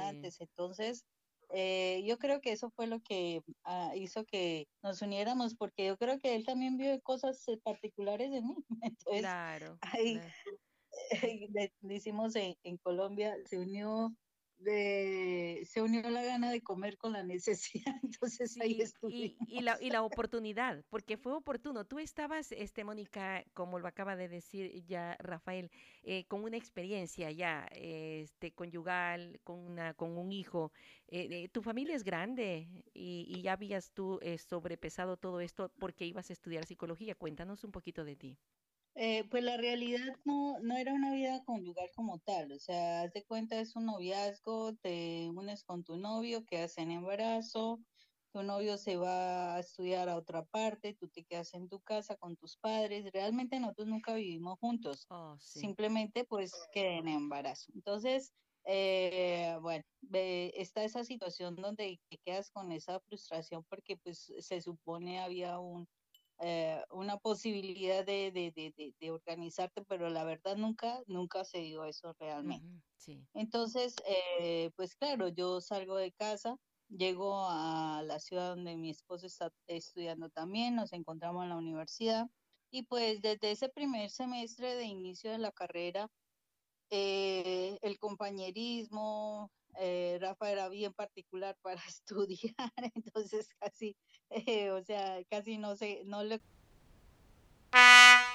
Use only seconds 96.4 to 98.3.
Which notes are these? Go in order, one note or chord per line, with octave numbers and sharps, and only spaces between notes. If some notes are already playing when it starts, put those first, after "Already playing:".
B3